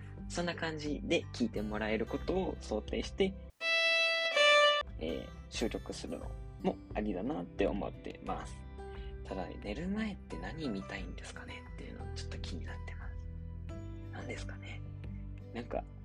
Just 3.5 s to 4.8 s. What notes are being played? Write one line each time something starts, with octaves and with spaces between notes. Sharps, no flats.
E5
D5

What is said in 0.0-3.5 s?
そんな感じで聞いてもらえることを想定して、